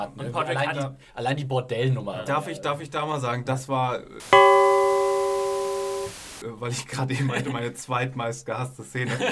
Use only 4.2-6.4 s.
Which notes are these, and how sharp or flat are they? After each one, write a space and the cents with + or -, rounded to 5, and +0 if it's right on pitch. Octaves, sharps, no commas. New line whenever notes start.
G4 +0 C#5 +10 B5 +30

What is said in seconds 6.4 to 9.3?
weil ich gerade eben meinte, meine zweitmeist gehasste Szene.